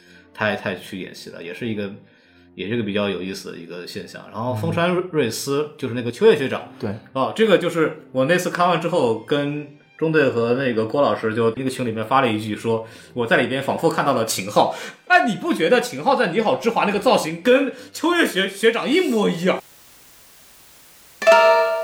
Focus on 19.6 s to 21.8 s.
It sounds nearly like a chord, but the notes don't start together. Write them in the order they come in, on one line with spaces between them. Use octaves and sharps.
D5 E5 A#4